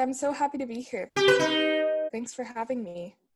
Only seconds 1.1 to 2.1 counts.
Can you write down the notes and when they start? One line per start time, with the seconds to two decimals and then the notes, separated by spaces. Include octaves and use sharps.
1.16 G4
1.28 B4
1.39 D#4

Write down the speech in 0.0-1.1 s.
I'm so happy to be here.